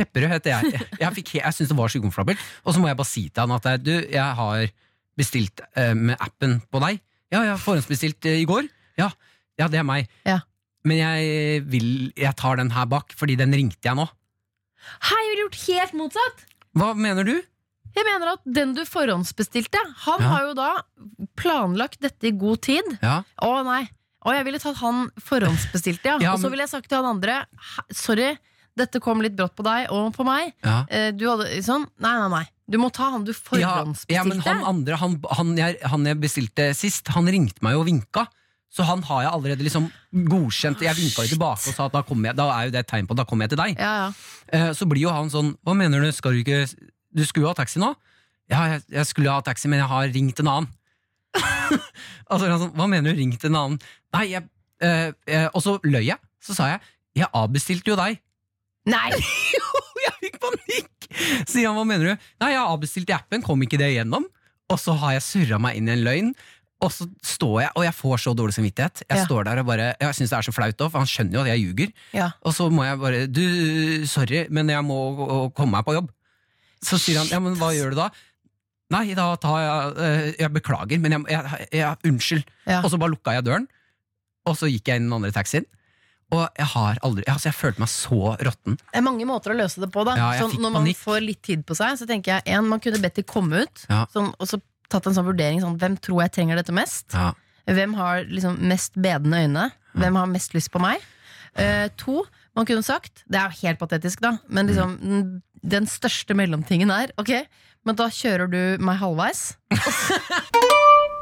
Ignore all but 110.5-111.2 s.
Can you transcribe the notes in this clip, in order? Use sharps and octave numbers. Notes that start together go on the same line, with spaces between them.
A#4
B4
D5